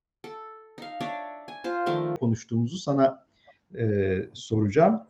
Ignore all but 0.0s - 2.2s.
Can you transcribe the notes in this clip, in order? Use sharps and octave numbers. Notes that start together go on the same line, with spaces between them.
A4
D#4 F5
D4 C#5 D5 E5
G#5
F4 C5
D#3 F3 A3 D4